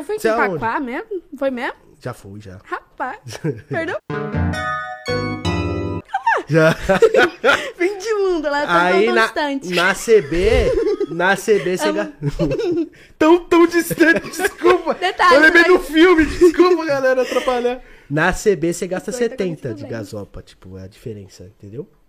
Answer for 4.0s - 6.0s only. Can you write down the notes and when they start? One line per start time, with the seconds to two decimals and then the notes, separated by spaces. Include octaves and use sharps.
4.10 D3 G#3
4.32 F2 D3 A#3
4.53 D#5 F#5 A6 A#6
5.06 G#1 B3 C#6 C#7
5.45 E2 G2 F3 B5 D#6 E6